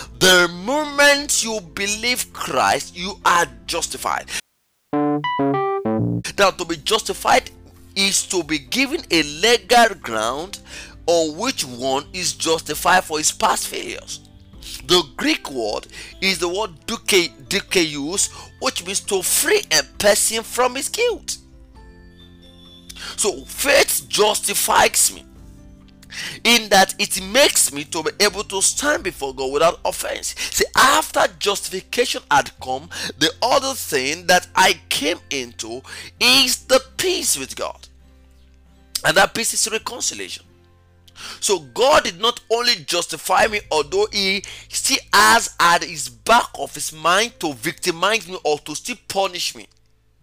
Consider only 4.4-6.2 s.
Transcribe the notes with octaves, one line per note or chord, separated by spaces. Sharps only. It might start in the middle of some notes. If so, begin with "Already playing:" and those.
D3
B5
C#3
G4
A2
A#1